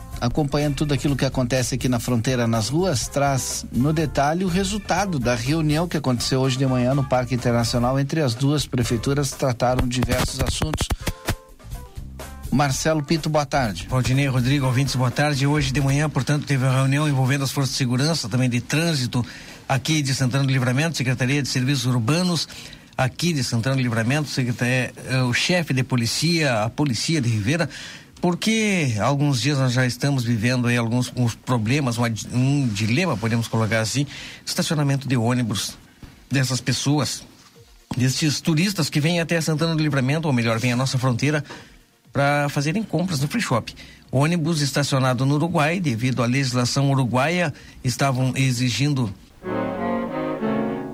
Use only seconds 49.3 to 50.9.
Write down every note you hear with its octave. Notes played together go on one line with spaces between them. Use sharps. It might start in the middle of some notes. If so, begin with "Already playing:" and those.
A2 F#3 A3 C4 D#4
F#2 C#3 F3 A#3
D#3 F#3 C4 D#4
C3 D#3 A3 A#3 C#4 F#4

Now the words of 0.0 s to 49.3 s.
acompanhando tudo aquilo que acontece aqui na fronteira, nas ruas, traz no detalhe o resultado da reunião que aconteceu hoje de manhã no Parque Internacional entre as duas prefeituras, trataram diversos assuntos. Marcelo Pinto, boa tarde. Valdinei Rodrigo, ouvintes, boa tarde. Hoje de manhã, portanto, teve uma reunião envolvendo as forças de segurança, também de trânsito, aqui de Santana do Livramento, Secretaria de Serviços Urbanos, aqui de Santana do Livramento, eh, o chefe de polícia, a polícia de Rivera, porque alguns dias nós já estamos vivendo aí alguns, problemas, um, um dilema, podemos colocar assim, estacionamento de ônibus dessas pessoas, destes turistas que vêm até Santana do Livramento, ou melhor, vêm à nossa fronteira para fazerem compras no free shop. Ônibus estacionado no Uruguai, devido à legislação uruguaia, estavam exigindo